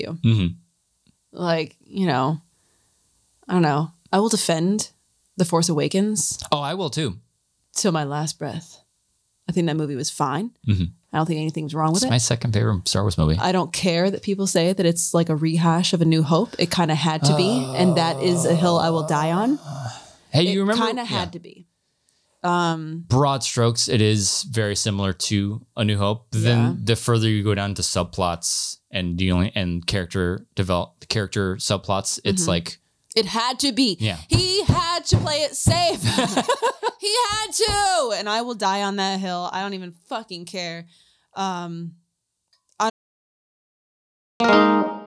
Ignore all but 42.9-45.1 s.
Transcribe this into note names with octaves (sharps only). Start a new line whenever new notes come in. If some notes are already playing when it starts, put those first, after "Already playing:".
G#3 A#3 D#4 A#4